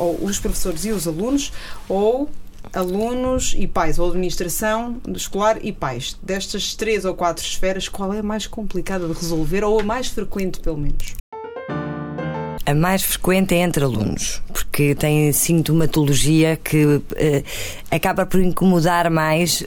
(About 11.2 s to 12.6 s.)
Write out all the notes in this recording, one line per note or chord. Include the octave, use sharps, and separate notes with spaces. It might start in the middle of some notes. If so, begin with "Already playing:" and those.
A4
A#4
C5
D#2 D3 F3 D5
D#2 D#3 C5
A4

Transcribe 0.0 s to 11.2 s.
ou os professores e os alunos, ou alunos e pais, ou administração escolar e pais. Destas três ou quatro esferas, qual é a mais complicada de resolver ou a mais frequente, pelo menos?